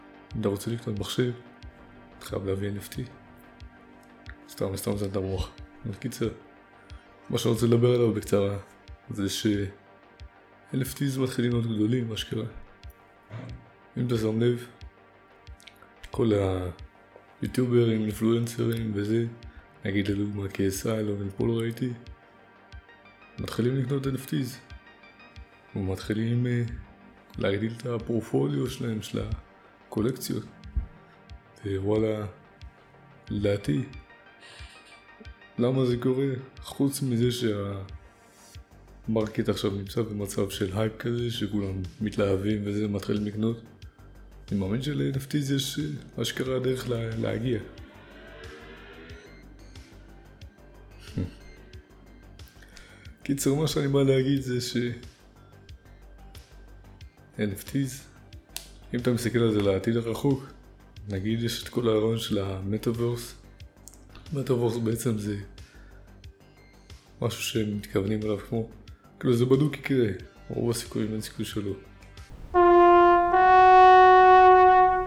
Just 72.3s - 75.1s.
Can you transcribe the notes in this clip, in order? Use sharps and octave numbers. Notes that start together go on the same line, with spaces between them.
F4
F#4